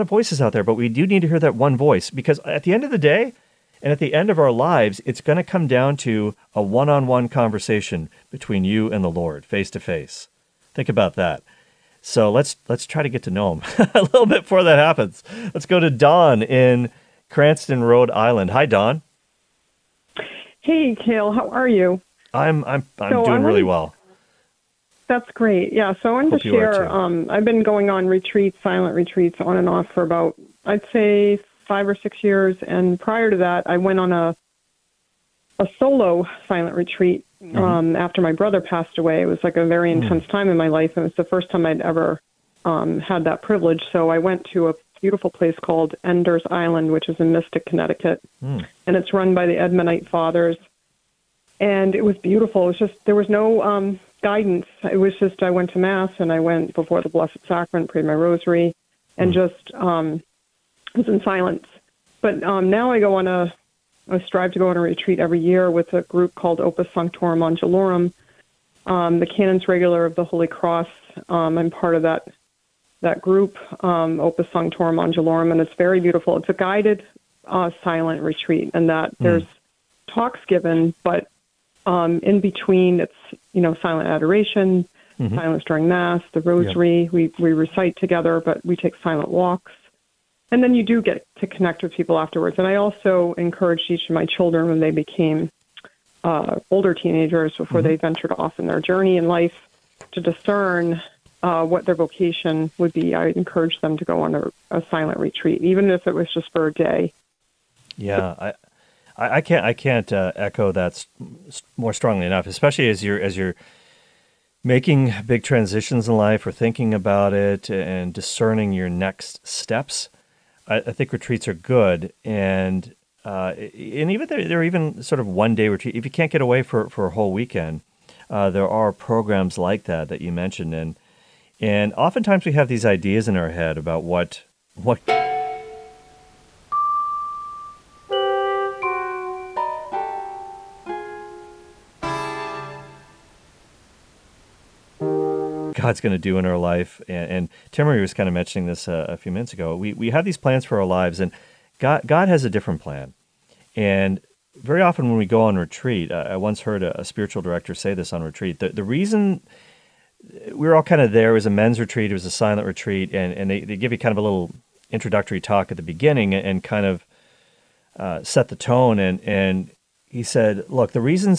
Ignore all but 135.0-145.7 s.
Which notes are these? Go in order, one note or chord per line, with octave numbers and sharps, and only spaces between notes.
A4 F5 F#5
D6
G4 B4 C5 F#7
F#4 C6 D7
D5 D#5 A#5 B5
F#4 G4 A4
F4 G#4
C#3 G3 E4 G#4 A5
D#3 G4